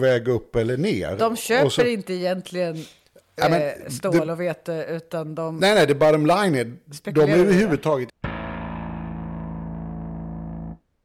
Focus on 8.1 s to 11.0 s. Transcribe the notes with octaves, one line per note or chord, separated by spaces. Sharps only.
A1 E2 G#2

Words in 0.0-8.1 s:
väg upp eller ner. De köper så- inte egentligen Ja, men eh, stål det- och vete, utan de... Nej, nej, det bottom line är, de är överhuvudtaget